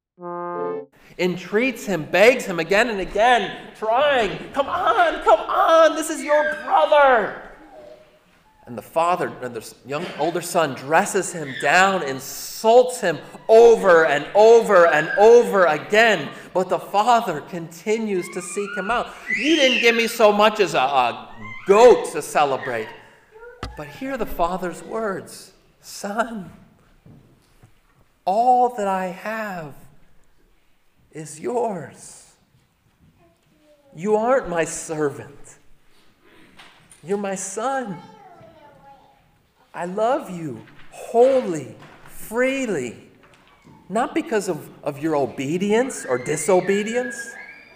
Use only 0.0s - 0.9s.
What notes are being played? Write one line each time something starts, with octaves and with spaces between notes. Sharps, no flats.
F3
C#3 C4 A4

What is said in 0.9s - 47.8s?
entreats him, begs him again and again, trying, Come on, come on, this is your brother. And the father, the young older son, dresses him down, insults him over and over and over again. But the father continues to seek him out. You didn't give me so much as a, a goat to celebrate. But hear the father's words Son, all that I have is yours. You aren't my servant, you're my son. I love you wholly, freely. not because of, of your obedience or disobedience,